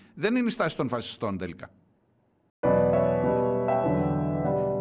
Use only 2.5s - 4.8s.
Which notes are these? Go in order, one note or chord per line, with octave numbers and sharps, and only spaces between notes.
E2 B2 F#3 B4 D5
C#5 E5
B2 G3
E5 G5
E2 D3 F#3
B2 G3 D5 F#5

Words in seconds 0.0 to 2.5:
Δεν είναι η στάση των φασιστών τελικά.